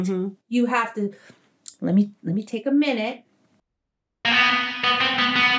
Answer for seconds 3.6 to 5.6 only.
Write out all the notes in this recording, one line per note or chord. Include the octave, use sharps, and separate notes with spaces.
A#3
B3
B3
C4
B3
B3